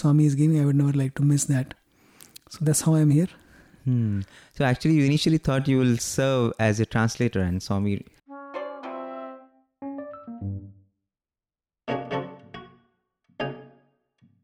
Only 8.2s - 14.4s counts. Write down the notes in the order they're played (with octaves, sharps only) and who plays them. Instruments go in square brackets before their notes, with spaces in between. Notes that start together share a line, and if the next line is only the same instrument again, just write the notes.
[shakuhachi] C#4
[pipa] F#4 C5 D5
[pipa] B2 F3 G3 [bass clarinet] C4 [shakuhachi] E5
[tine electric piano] C#4
D5
E6
A#3
G2
[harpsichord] B2 A#3 C#4 D4 F#4 G#4
C#3 F#3 C4 D4 F#4 A4
F#4
B1 C#3 D#4 G#5